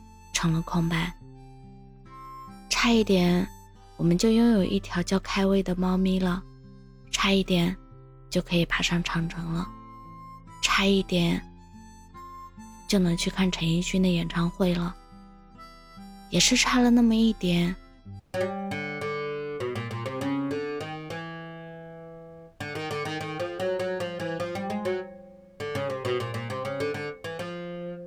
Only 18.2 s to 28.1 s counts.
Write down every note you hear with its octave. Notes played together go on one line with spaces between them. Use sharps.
F#3
G3
D3
D3
B2
A#2
A#2
C3
C#3
D3
D#3
E3
D3
D#3
D3
D#3
D#3
F3
F#3
F#3
F3
E3
F3
G3
G#3
F#3
D3
C#3
C3
B2
A#2
A#2
C3
C#3
D3
D3
E3
F3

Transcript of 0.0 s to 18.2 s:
成了空白。差一点，我们就拥有一条叫开胃的猫咪了；差一点，就可以爬上长城了；差一点，就能去看陈奕迅的演唱会了。也是差了那么一点。